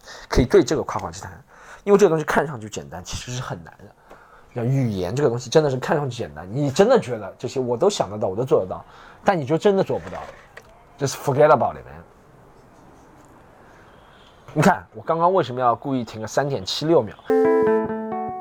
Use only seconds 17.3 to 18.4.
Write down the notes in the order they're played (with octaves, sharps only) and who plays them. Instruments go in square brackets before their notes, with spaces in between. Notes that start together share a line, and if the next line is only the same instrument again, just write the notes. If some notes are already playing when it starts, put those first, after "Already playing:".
Already playing: [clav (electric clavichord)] C4 [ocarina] A4
[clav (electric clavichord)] E4
A3
A3
F#4